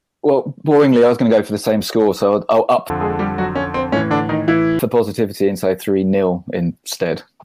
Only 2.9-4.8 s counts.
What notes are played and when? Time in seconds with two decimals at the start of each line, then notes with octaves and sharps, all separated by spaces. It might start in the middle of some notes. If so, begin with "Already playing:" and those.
Already playing: F2 D3
3.01 G#3 G#4
3.19 G3 G4
3.38 F#3 F#4
3.55 C#4
3.74 C4
3.92 A2 E3 C#4
4.10 D3 D4
4.29 D#3 D#4
4.48 E3 E4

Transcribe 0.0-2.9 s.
Well, boringly, I was going to go for the same score, so I'll, I'll up